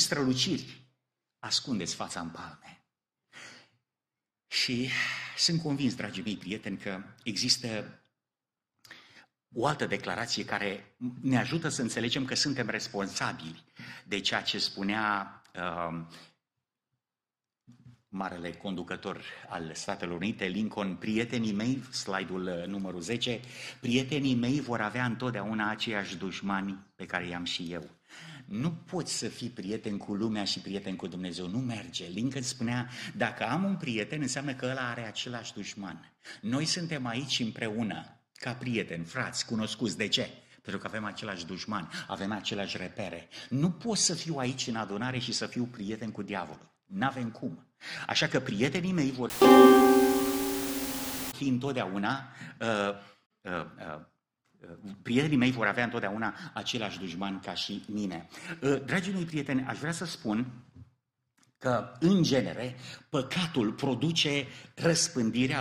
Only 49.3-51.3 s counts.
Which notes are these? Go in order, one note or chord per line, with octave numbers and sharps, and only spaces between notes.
C4 C#4 G4